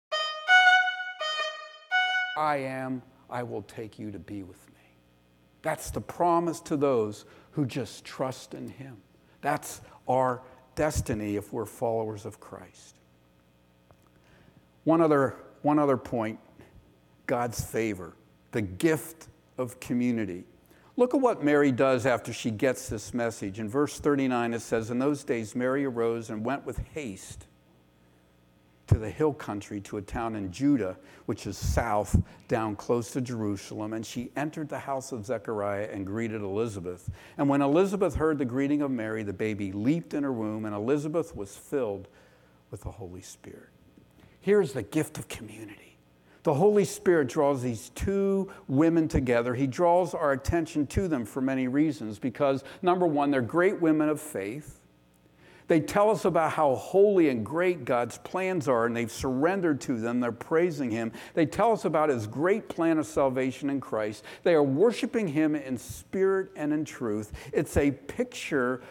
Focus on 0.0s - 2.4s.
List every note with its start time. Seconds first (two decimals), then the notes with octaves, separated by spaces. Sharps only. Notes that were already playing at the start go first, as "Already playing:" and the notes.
0.12 D#5
0.49 F#5
1.20 D#5
1.92 F#5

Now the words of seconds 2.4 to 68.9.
I am, I will take you to be with me. That's the promise to those who just trust in him. That's our destiny if we're followers of Christ. One other, one other point God's favor, the gift of community. Look at what Mary does after she gets this message. In verse 39, it says, In those days, Mary arose and went with haste to the hill country to a town in Judah, which is south, down close to Jerusalem. And she entered the house of Zechariah and greeted Elizabeth. And when Elizabeth heard the greeting of Mary, the baby leaped in her womb, and Elizabeth was filled with the Holy Spirit. Here's the gift of community. The Holy Spirit draws these two women together. He draws our attention to them for many reasons because, number one, they're great women of faith. They tell us about how holy and great God's plans are, and they've surrendered to them. They're praising Him. They tell us about His great plan of salvation in Christ. They are worshiping Him in spirit and in truth. It's a picture